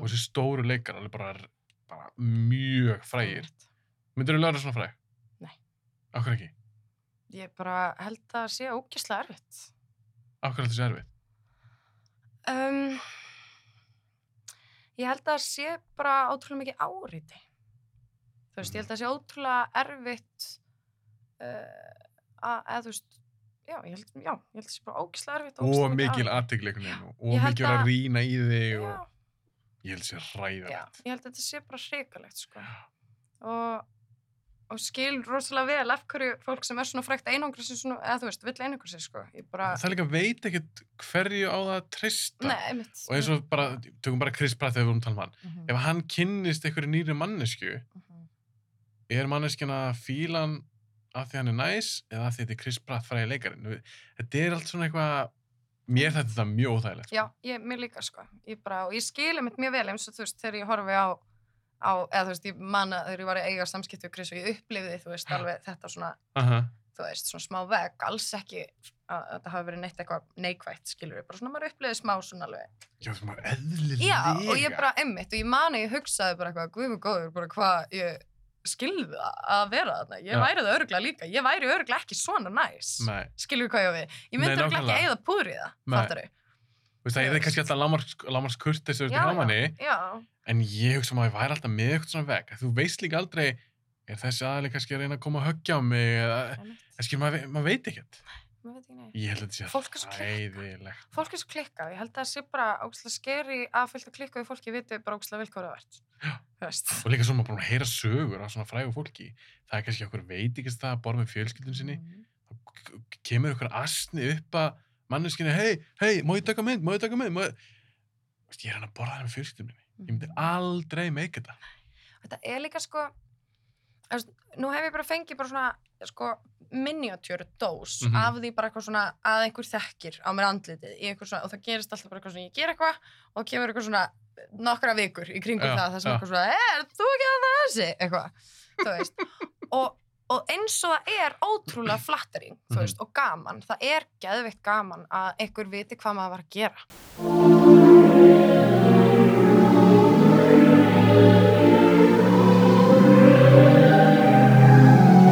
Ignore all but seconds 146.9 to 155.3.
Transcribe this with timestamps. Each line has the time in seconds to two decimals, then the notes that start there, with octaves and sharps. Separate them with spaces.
147.14 E3 A3 D4 F4
147.50 E4
147.85 E3 G#3 C#4 F4
148.54 B2 F#3 A#3 G4
149.24 A#2 F#3 A3 D4 G#4
149.60 G#4
149.94 D#3 G#3 B3 D4 A4
150.64 A2 F#3 B3 D4 G#4
151.34 F3 A#3 D4 A4
151.69 A#4
152.04 A#2 F#3 A3 C4 B4
152.39 C5
152.74 C3 E3 G3 B3 D4
153.09 C#5
153.44 D#3 G#3 B3 D4 G5
153.79 G5
154.14 C3 E3 G#3 C4
154.48 G#5
154.84 C#3 F#3 A3 F#5